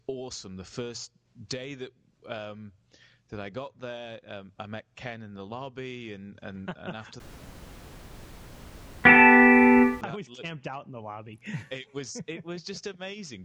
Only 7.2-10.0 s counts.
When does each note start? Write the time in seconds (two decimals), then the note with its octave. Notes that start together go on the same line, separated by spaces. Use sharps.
9.05 B3 G4 A4 A5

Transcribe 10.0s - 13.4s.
that, I was camped out in the lobby. it was it was just amazing.